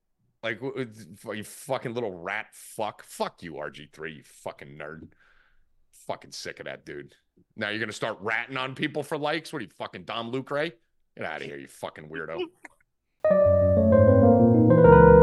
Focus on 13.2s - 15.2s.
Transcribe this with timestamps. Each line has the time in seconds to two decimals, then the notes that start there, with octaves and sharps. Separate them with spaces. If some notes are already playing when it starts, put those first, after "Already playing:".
13.25 D#5
13.30 F#3 D5
13.45 F#2
13.62 F#2
13.77 A3 C#5
13.92 G#2 C5
14.08 C4 B4
14.23 A#3
14.40 A#2
14.54 D#4
14.69 E3 C5
14.78 B4
14.84 C#2 A#4
14.92 B4